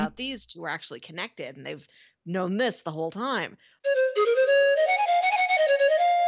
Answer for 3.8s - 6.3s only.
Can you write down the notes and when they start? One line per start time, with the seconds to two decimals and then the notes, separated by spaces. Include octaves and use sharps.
3.84 C#5
3.95 C5
4.16 G#4
4.26 A#4
4.36 C5
4.47 C#5
4.76 D#5
4.87 F#5
4.97 G#5
5.07 F5
5.22 F#5
5.31 G#5
5.37 F#5
5.48 F#5
5.58 D#5
5.68 C#5
5.79 C#5
5.89 D#5
5.98 F5